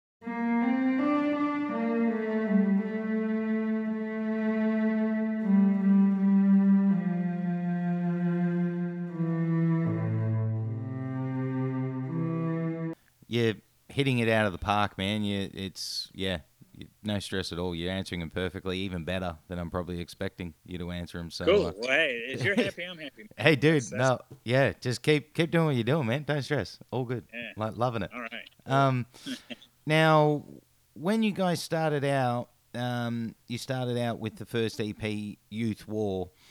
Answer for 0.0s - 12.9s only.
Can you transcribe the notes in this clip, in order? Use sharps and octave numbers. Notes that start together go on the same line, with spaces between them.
A#3
C4
D4
D4
A#3
A3
G3
A3
A3
G3
G3
G3
F3
E3
A2
C3
E3